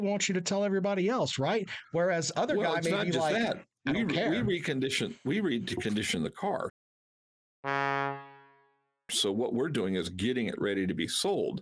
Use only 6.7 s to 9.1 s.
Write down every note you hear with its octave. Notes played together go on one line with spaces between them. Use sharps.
C#3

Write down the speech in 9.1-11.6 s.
So what we're doing is getting it ready to be sold.